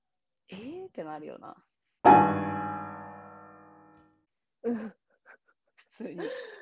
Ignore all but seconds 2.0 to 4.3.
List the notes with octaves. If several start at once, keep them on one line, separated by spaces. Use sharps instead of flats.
G#1 G2 F#4 G#5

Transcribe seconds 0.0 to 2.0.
えーってなるよな、